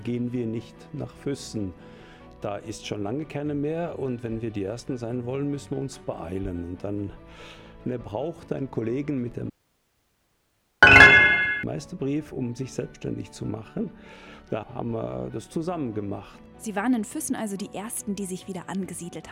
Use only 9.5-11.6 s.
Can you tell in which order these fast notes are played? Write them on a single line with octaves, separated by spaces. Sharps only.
F#6 D#7 E7 C7 G#6